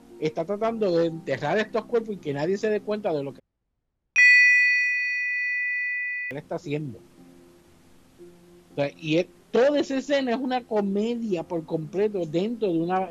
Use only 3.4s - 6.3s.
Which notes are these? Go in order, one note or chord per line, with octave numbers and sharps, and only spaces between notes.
B6 D#7